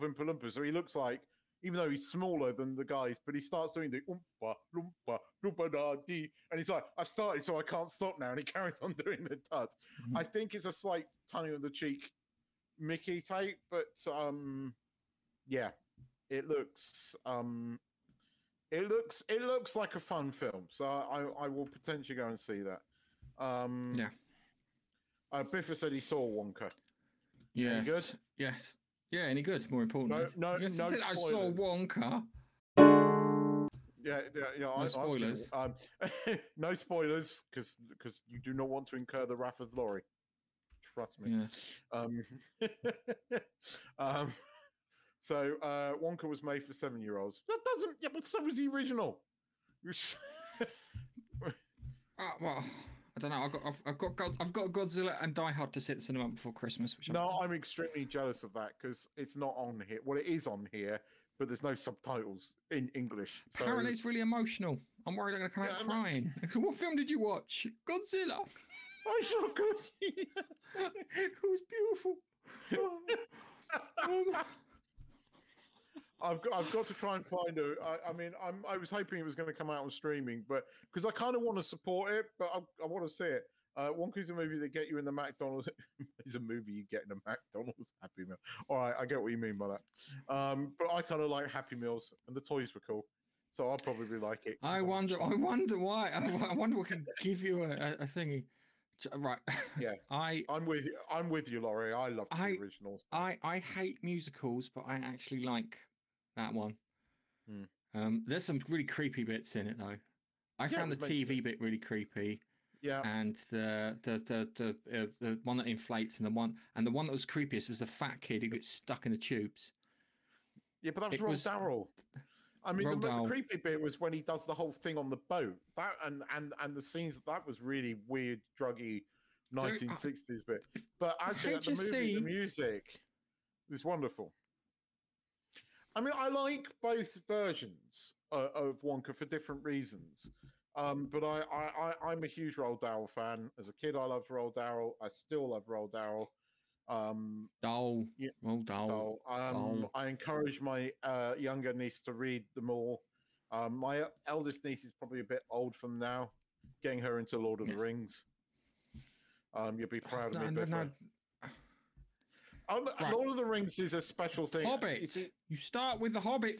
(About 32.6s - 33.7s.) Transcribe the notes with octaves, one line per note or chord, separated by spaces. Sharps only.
D3 G#3 D4 F#4